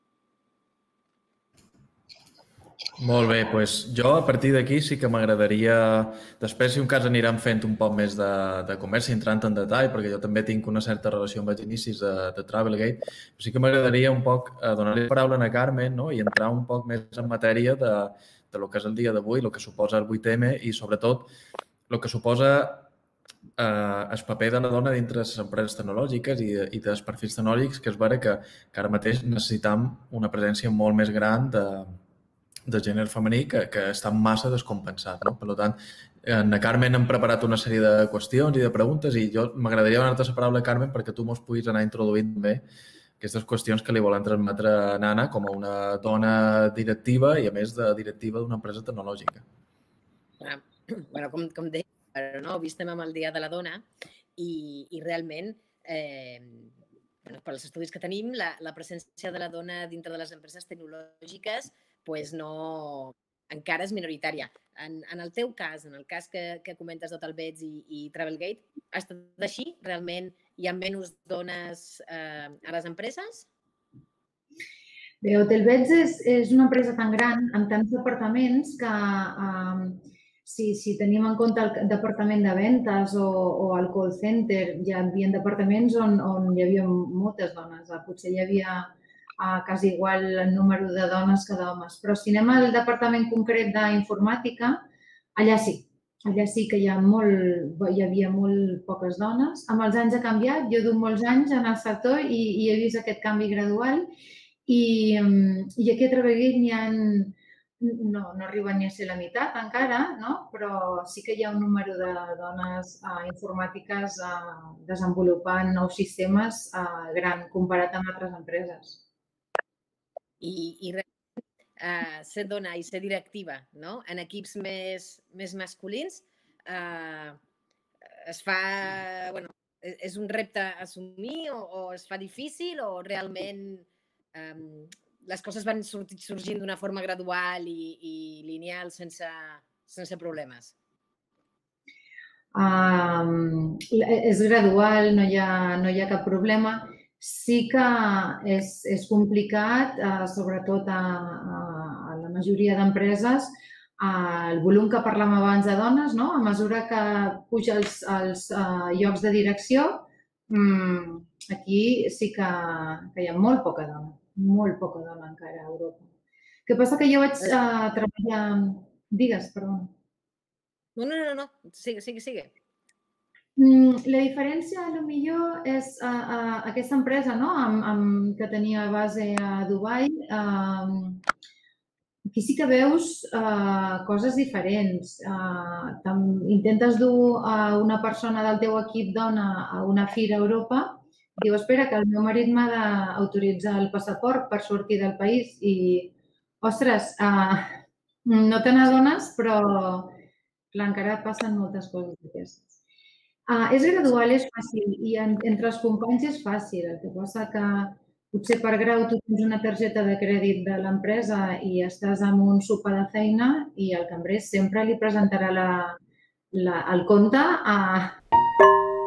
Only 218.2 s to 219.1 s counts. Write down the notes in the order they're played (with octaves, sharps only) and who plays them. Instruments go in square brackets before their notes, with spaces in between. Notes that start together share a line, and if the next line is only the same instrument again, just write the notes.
[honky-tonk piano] A#5
[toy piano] G4 D#5 C6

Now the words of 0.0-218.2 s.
Molt bé, doncs jo a partir d'aquí sí que m'agradaria, després si un cas anirem fent un poc més de, de comerç, entrant en detall, perquè jo també tinc una certa relació amb els inicis de, de Travelgate, sí que m'agradaria un poc eh, donar-li paraula a Carmen no? i entrar un poc més en matèria de, de lo que és el dia d'avui, el que suposa el 8M i sobretot el que suposa eh, el paper de la dona dintre les empreses tecnològiques i, i dels perfils tecnològics, que és vera que, que ara mateix necessitam una presència molt més gran de, de gènere femení que, que està massa descompensat. No? Per tant, en Carmen hem preparat una sèrie de qüestions i de preguntes i jo m'agradaria donar-te la paraula, Carmen, perquè tu mos puguis anar introduint bé aquestes qüestions que li volen transmetre a Nana com a una dona directiva i, a més, de directiva d'una empresa tecnològica. Ah, bueno, com, com deia, no, avui estem amb el Dia de la Dona i, i realment eh, bueno, per als estudis que tenim, la, la presència de la dona dintre de les empreses tecnològiques pues no, encara és minoritària. En, en el teu cas, en el cas que, que comentes d'Hotelbeds i, i Travelgate, ha estat així? Realment hi ha menys dones eh, a les empreses? Bé, Hotelbeds és, és una empresa tan gran, amb tants departaments, que eh, si, si tenim en compte el departament de ventes o, o el call center, hi havia departaments on, on hi havia moltes dones. Potser hi havia a quasi igual el número de dones que d'homes. Però si anem al departament concret d'informàtica, allà sí, allà sí que hi, ha molt, hi havia molt poques dones. Amb els anys ha canviat, jo duc molts anys en el sector i, i he vist aquest canvi gradual i, i aquí a Treveguet n'hi ha no, no arriben ni a ser la meitat encara, no? però sí que hi ha un número de dones uh, informàtiques uh, desenvolupant nous sistemes uh, gran comparat amb altres empreses i, i eh, ser dona i ser directiva no? en equips més, més masculins eh, es fa, bueno, e, és un repte assumir o, o es fa difícil o realment eh, les coses van sorgint d'una forma gradual i, i lineal sense, sense problemes? Um, és gradual, no hi, ha, no hi ha cap problema sí que és, és complicat, eh, sobretot a, a la majoria d'empreses, el volum que parlàvem abans de dones, no? a mesura que puja els, els eh, llocs de direcció, mmm, aquí sí que, que hi ha molt poca dona, molt poca dona encara a Europa. Que passa que jo vaig uh, treballar... Digues, perdó. No, no, no, no. Sigue, sigue, sigue. Mm, la diferència, a lo millor, és uh, uh, aquesta empresa no? amb, amb, que tenia base a Dubai. Uh, aquí sí que veus uh, coses diferents. Uh, intentes dur a una persona del teu equip dona a una fira a Europa, diu, espera, que el meu marit m'ha d'autoritzar el passaport per sortir del país i, ostres, uh, no te n'adones, però clar, encara passen moltes coses d'aquestes. Uh, és gradual, és fàcil i en, entre els companys és fàcil. El que passa que potser per grau tu tens una targeta de crèdit de l'empresa i estàs amb un sopar de feina i el cambrer sempre li presentarà la, la, el compte a,